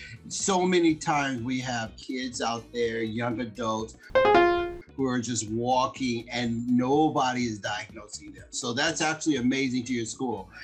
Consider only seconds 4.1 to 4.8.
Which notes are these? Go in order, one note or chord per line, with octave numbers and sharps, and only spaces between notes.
C5
G#4
F4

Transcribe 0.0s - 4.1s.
So many times we have kids out there, young adults,